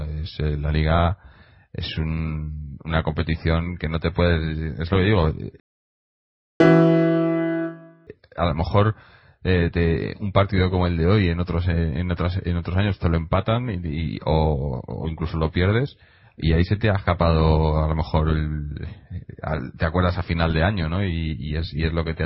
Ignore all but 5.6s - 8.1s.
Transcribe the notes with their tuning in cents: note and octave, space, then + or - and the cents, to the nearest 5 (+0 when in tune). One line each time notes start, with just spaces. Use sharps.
E3 +0 C#4 +0 F#4 +20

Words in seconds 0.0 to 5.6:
Es, eh, la Liga es un, una competición que no te puedes, es lo que digo,